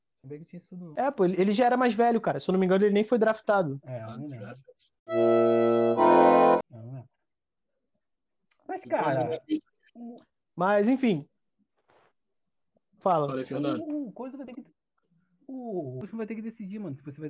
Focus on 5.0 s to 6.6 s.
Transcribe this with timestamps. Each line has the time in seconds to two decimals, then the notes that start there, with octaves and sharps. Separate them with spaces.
5.09 A#2 E5
5.97 F2 A3 C4 D#4 F4 B4